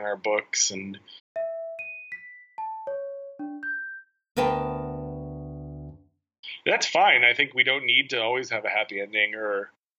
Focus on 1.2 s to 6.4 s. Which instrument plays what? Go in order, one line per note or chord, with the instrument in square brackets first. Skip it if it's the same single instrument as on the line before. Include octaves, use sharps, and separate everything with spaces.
[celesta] E5
D#7
B6
A5
C#5
D4
G6
[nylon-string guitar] D2 B3 A#4 B4 G5 A5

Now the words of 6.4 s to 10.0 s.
that's fine. I think we don't need to always have a happy ending or,